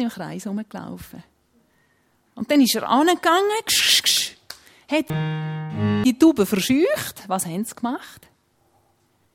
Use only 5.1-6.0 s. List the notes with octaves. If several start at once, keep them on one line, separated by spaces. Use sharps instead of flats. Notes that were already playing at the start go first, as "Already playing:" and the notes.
Already playing: D#3
G#2 G#3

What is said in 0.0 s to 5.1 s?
im Kreis herumgelaufen. Und dann ist er angegangen, hat